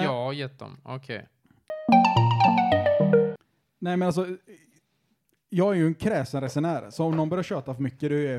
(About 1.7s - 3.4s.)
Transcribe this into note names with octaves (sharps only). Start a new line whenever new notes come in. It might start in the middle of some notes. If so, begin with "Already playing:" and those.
Already playing: D#5
F#3 A#3 G5
A5
A#2 A#5
A#5
G5
F#3 A#3 A5
F#5
G2 D#5
D5
D#3 G3
A#4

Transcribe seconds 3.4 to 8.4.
Nej, men alltså... Jag är ju en kräsen resenär, så om någon börjar köta för mycket, då är